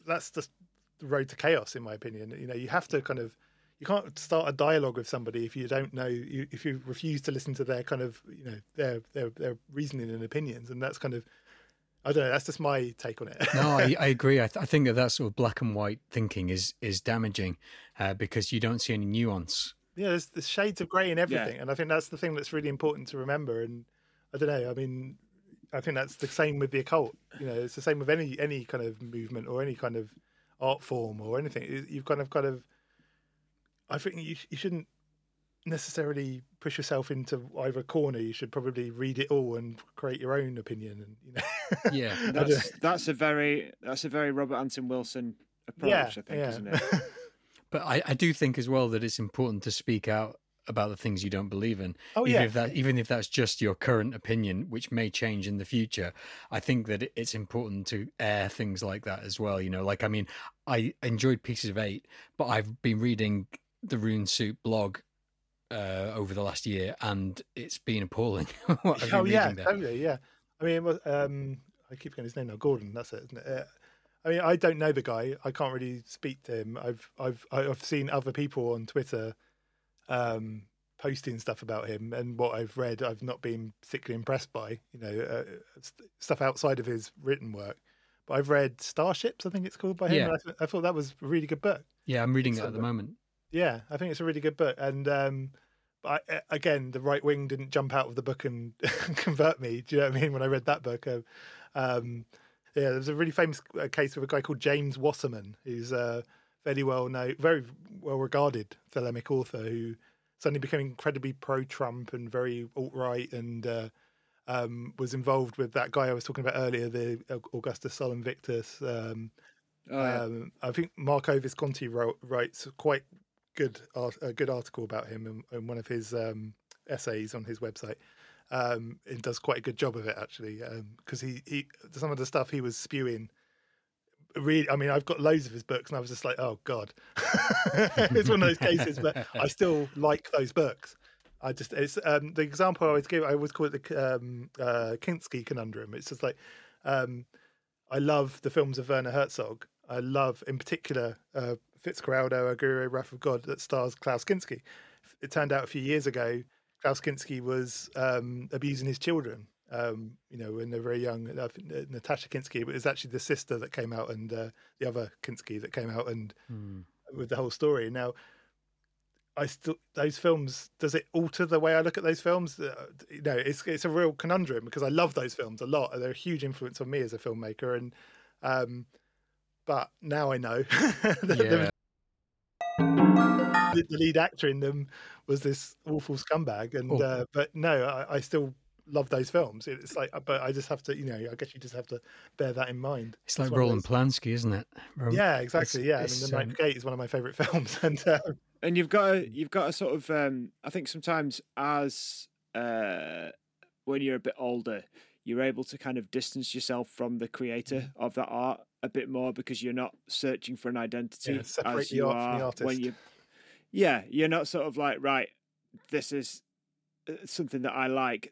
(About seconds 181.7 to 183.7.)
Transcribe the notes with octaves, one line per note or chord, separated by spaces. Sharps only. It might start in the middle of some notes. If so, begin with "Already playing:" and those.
F5
E3 C#4 G#4
F#3 B3 D4 D#4 F#4
F5 D6 F6
C5
A5 D#6 F6 A6 A#6